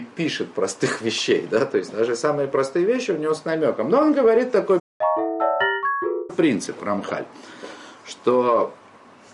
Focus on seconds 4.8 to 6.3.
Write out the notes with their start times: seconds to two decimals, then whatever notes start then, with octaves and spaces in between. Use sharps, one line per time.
5.00 D#5 F5 G#5 A#5 C#6
5.16 E4 A4 E5 F#5
5.40 C#5 D5 E5 F#5 A5 E6
5.61 G4 A#5 F6 A6 A#6 F#7
5.83 C#6 G#6
6.02 F4 F#4 G#4 A4 B4